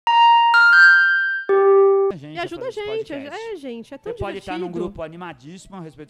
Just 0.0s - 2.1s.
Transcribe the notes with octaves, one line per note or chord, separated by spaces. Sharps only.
A#5
F6
G6
G4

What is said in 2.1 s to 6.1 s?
a gente E ajuda a esse gente. podcast. É, gente, é tão Você pode estar num divertido. grupo animadíssimo a respeito